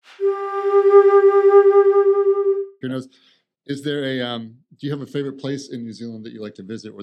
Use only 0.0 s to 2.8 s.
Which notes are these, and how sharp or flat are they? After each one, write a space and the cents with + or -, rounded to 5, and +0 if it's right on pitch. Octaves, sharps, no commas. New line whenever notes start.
G4 +20